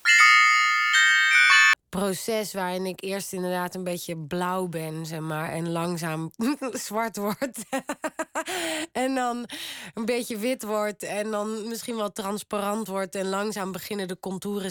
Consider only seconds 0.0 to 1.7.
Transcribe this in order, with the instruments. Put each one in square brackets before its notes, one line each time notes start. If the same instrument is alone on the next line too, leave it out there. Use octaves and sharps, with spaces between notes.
[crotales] F6 A6 A#6 C7 E7 F#7
D#6 F6 C#7
G6 A#6 G7
F#6 C#7 D7
C#6 A6 F#7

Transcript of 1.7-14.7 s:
proces waarin ik eerst inderdaad een beetje blauw ben, zeg maar, en langzaam zwart word. en dan een beetje wit wordt en dan misschien wel transparant wordt en langzaam beginnen de contouren